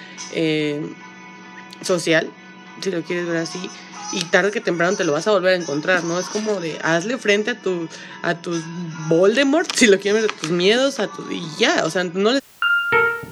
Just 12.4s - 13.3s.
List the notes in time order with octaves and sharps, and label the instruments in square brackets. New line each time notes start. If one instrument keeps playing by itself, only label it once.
[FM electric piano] F6
[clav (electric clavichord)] A4 A#4